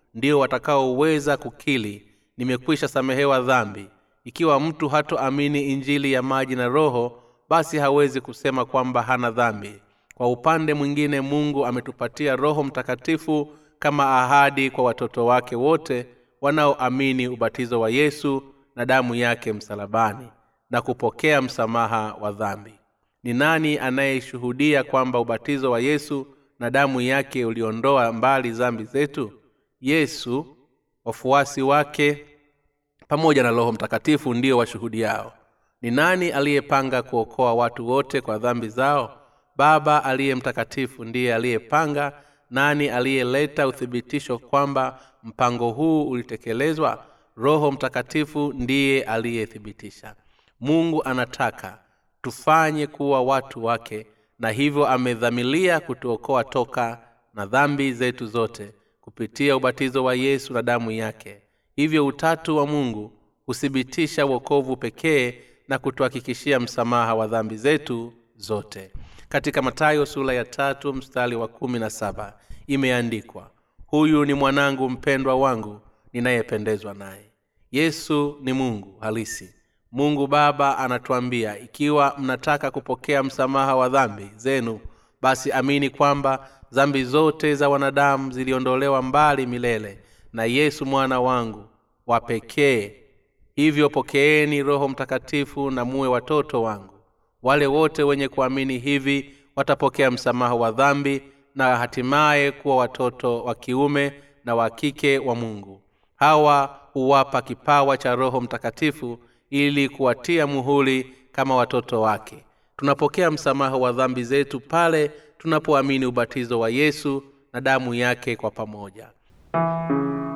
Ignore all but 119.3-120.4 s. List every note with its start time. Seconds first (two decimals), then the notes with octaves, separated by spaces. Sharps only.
119.54 E3
119.90 C#3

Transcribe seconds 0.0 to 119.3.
ndio watakaoweza kukili nimekwisha samehewa dhambi. Ikiwa mtu hatoamini injili ya maji na roho basi hawezi kusema kwamba hana dhambi kwa upande mwingine mungu ametupatia roho mtakatifu kama ahadi kwa watoto wake wote wanaoamini ubatizo wa yesu na damu yake msalabani na kupokea msamaha wa dhambi. Ni nani anayeshuhudia kwamba ubatizo wa yesu na damu yake uliondoa mbali zambi zetu? Yesu wafuasi wake pamoja na roho mtakatifu ndio washuhudiao. Ni nani aliyepanga kuokoa watu wote kwa dhambi zao baba aliye mtakatifu ndiye aliyepanga nani aliyeleta uthibitisho kwamba mpango huu ulitekelezwa? Roho mtakatifu ndiye aliyethibitisha. Mungu anataka tufanye kuwa watu wake na hivyo amedhamilia kutuokoa toka na dhambi zetu zote kupitia ubatizo wa yesu na damu yake. Hivyo utatu wa mungu huthibitisha wokovu pekee na kutuhakikishia msamaha wa dhambi zetu zote katika matayo sura ya tatu mstari wa kumi na saba. Imeandikwa huyu ni mwanangu mpendwa wangu ninayependezwa naye. Yesu ni mungu halisi. Mungu baba anatuambia ikiwa mnataka kupokea msamaha wa dhambi zenu basi amini kwamba dhambi zote za wanadamu ziliondolewa mbali milele na yesu mwana wangu wa pekee. Hivyo pokeeni roho mtakatifu na muwe watoto wangu wale wote wenye kuamini hivi watapokea msamaha wa dhambi na hatimaye kuwa watoto wa kiume na wa kike wa mungu. Hawa huwapa kipawa cha roho mtakatifu ili kuwatia muhuli kama watoto wake. Tunapokea msamaha wa dhambi zetu pale tunapoamini ubatizo wa yesu na damu yake kwa pamoja.